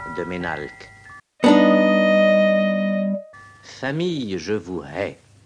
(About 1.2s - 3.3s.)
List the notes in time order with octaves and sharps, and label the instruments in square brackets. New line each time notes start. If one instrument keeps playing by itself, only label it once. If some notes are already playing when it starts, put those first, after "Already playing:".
[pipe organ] G3 [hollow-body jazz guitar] B3 D4 D#4 [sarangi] D#5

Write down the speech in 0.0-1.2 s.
de Ménalque.